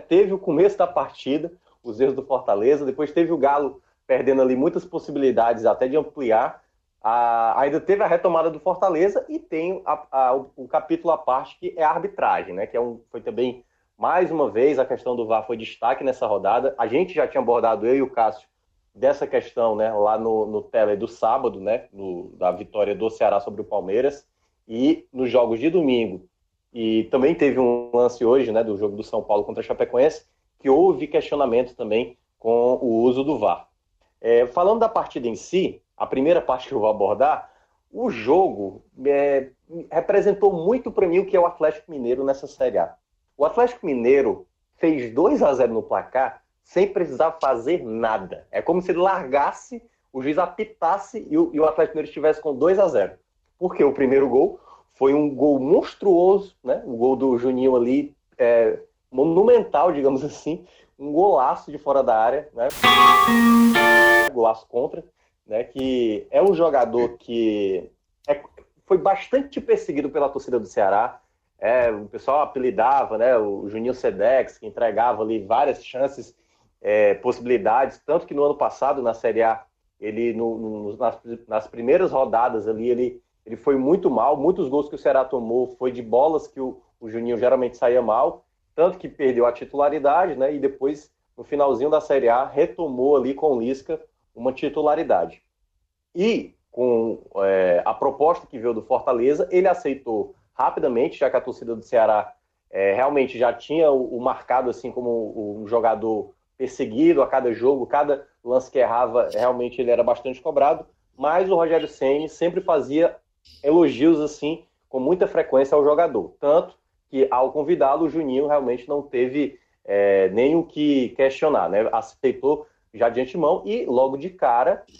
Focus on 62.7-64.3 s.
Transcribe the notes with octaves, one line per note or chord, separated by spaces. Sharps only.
B3 G4 G#4 C#6 D6
A#3
F4 A4 D5